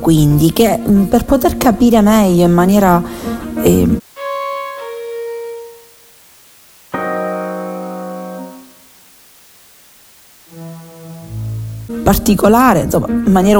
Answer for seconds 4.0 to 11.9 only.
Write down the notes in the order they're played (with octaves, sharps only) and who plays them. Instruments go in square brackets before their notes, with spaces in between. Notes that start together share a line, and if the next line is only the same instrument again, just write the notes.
[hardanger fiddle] C#5 C6
A#4
[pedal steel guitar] F#3 C4 D#4 A#4 D#5
[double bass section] E3
A1